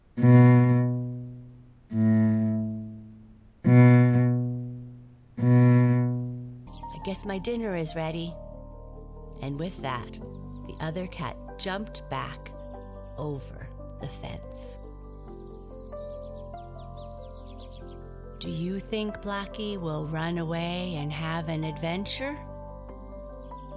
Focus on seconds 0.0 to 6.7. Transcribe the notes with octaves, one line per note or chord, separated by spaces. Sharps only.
B2
A2
B2
B2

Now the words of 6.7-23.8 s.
I guess my dinner is ready. And with that, the other cat jumped back over the fence. Do you think Blackie will run away and have an adventure?